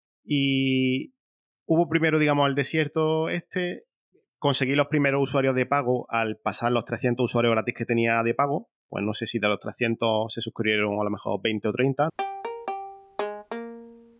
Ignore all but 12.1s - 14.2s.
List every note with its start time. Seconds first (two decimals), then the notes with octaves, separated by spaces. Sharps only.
12.19 G4
12.45 A#4
12.68 G4
13.19 G#3
13.51 A#3